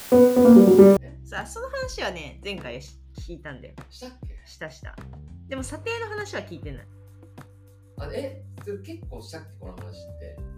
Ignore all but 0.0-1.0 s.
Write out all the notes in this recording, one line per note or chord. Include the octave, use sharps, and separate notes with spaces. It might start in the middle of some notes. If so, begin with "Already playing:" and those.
B3
B3
A#3
G3
F#3
G3